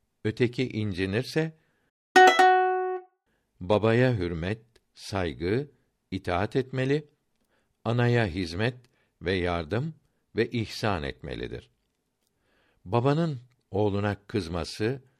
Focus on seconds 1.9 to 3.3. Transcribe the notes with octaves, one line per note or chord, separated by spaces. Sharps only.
F#4
E5
F#4